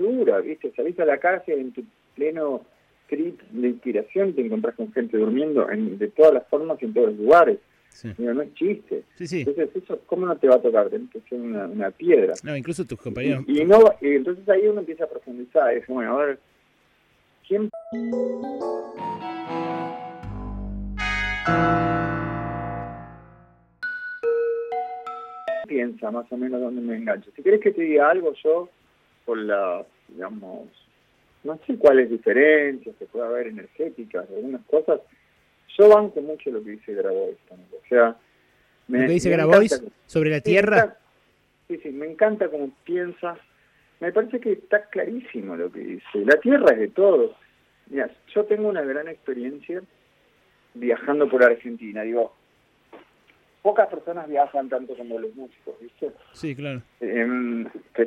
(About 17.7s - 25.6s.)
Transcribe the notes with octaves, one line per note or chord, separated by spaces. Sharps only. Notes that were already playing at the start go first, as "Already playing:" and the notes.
E5
A#3 G#4 B6
G4 G#4 B4 C5
B3 C#4 G5
F4 A4 C#5 D5 G#5
E2 G#2 A#5
E4 F#5
A#2 E3 F#3 C4
F#5
G1
D#4 G#4 F#5
A#1 E3 F5 E6 F#6
F#6
A#4
F#5
E6
E5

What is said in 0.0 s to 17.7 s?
dura, ¿viste? Salís a la calle en tu pleno trip de inspiración te encontrás con gente durmiendo en, de todas las formas y en todos los lugares. No es chiste. Entonces, eso, ¿cómo no te va a tocar? Tienes que ser una, piedra. No, incluso tus compañeros. Y, no, entonces ahí uno empieza a profundizar. Es bueno, a ver, ¿quién